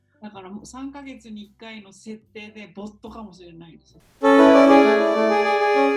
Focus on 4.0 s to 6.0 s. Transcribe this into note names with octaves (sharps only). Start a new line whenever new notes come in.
C#4 A4
E4 B4
C#4 D5
G#4 D5
A3
E4
A3
G#4
G#4
G#4
C#4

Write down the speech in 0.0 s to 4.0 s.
だからもう3ヶ月に1回の設定でボットかもしれないですよ。